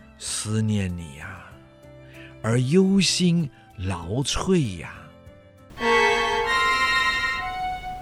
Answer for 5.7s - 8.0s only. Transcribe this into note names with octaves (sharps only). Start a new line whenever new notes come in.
A#3 G#4 A5 C#6 G6 B6
C6 E6 F6 A#6 D7
F#5